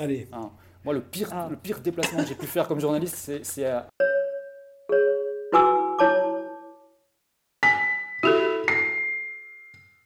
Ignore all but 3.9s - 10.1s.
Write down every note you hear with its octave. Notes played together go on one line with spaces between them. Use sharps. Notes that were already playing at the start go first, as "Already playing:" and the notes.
C#5
G#4 C#5
E4 F#4 B4 G#5 D6 E6
E4 C#5 A5 D6
G#5 B6
E4 F#4 G4 A4
C7